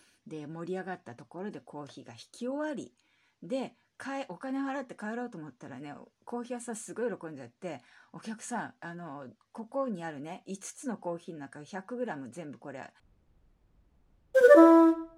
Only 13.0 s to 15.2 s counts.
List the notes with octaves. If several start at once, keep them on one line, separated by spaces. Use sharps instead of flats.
C5
B4
D5
E4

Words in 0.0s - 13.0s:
で盛り上がったところでコーヒーが引き終わりでお金払って帰ろうと思ったらねコーヒー屋さんすごい喜んじゃって お客さんあのここにあるね5つのコーヒーの中 100g 全部これ